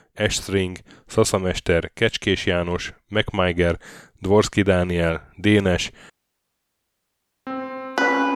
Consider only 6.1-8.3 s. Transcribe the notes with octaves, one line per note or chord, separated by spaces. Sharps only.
C4
C#4 B4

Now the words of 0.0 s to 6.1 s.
Estring, Szaszamester, Kecskés János, MacMiger, Dvorski Dániel, Dénes,